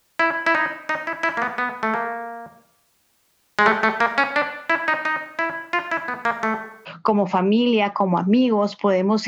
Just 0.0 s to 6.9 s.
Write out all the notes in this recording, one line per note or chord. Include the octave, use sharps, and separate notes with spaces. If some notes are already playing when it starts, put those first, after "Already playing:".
E4
E4
D#4
D#4
E4
E4
A#3
B3
B3
A3
A#3
G#3
A3
A3
A#3
C#4
D4
E4
D#4
D#4
E4
F4
E4
B3
A#3
A3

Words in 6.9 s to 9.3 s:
como familia, como amigos, podemos